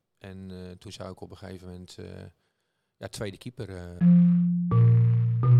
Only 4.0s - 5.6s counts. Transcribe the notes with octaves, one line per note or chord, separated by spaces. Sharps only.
F3
A#2
B2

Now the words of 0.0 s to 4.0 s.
En eh, toen zou ik op een gegeven moment eh, ja, tweede keeper eh,